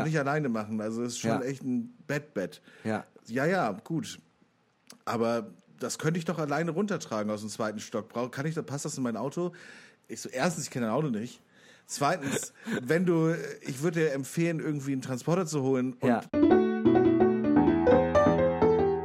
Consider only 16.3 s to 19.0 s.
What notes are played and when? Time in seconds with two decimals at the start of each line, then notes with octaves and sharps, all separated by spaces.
16.34 D4
16.42 E4
16.50 A3 F#4
16.85 B2 E4
16.95 F#4
17.05 E4
17.20 A3 F#4
17.44 D4
17.56 E2
17.67 E4
17.87 B4
17.91 E2 C5
18.15 D5
18.26 E2
18.38 C5
18.62 E2 A4
18.79 G4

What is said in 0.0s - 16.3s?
auch nicht alleine machen. Also es ist schon Ja. echt ein Bettbett. Ja. Ja, ja, gut. Aber das könnte ich doch alleine runtertragen aus dem zweiten Stock. Brauch, kann ich, da passt das in mein Auto? Ich so, erstens, ich kenne dein Auto nicht. Zweitens, wenn du, ich würde dir empfehlen, irgendwie einen Transporter zu holen und, Ja.